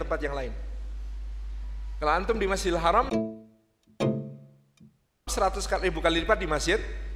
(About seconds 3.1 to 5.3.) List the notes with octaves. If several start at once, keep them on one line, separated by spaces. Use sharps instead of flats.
A2 E4
C#2 A2 C3 D#4 C6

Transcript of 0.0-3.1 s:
tempat yang lain. Kalau antum di Masjidil Haram